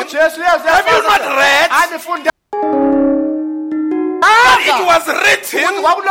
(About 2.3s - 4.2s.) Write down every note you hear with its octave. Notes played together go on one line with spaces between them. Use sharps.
G#4 G#5
D#4 D#5
C#4 C#5
D#4
D#4
D#4
F#4